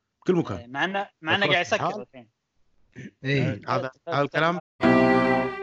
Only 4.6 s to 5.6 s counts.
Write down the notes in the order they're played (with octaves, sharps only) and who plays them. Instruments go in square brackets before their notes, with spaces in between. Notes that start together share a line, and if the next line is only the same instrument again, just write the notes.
[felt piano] B1 [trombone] C3 [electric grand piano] E4 [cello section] G4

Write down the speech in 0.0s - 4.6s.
كل مكان. مع إنه مع إنه قاعد يسكر. الحين. اي هذا هذا الكلام.